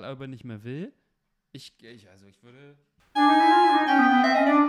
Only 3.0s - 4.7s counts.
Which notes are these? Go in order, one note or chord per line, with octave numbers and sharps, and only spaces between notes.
D4 G#5
D#4
E4
F4
E4
D4
D#4
C#4 G5
B3
B3
C4 E5
C#4 D#5
D4 D5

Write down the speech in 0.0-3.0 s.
Alber nicht mehr will, ich, ich also ich würde,